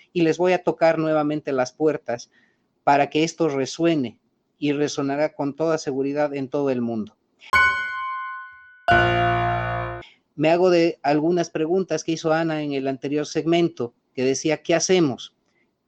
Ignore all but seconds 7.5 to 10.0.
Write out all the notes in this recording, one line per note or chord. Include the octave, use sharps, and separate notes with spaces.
C6 F#6 C#7
A#1 F5 F#6